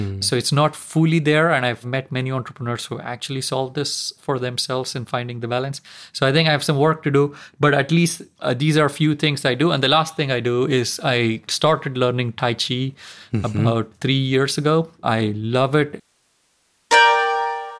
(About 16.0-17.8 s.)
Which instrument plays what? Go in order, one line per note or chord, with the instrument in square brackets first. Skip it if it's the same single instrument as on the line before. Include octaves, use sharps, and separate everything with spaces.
[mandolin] A#4 D5 G5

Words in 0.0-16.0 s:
So it's not fully there. And I've met many entrepreneurs who actually solved this for themselves in finding the balance. So I think I have some work to do, but at least uh, these are a few things I do. And the last thing I do is I started learning Tai Chi about three years ago. I love it.